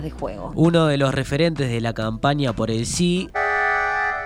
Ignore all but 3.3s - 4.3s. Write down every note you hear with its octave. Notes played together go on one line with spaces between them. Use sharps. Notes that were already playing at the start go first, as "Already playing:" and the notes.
G#4 D5 E5 F#5 G5